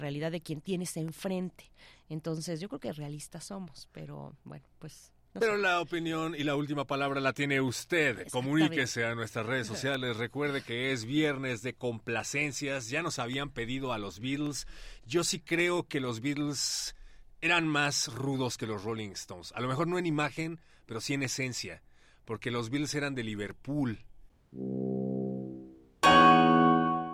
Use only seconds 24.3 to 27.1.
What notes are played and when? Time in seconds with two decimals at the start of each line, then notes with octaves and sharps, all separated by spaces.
24.54 C2
26.03 E2 D#4 C#5 F#5 C#6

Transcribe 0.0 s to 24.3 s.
realidad de quien tienes enfrente. Entonces, yo creo que realistas somos, pero bueno, pues Pero la opinión y la última palabra la tiene usted. Comuníquese a nuestras redes sociales. Recuerde que es viernes de complacencias. Ya nos habían pedido a los Beatles. Yo sí creo que los Beatles eran más rudos que los Rolling Stones. A lo mejor no en imagen, pero sí en esencia. Porque los Beatles eran de Liverpool.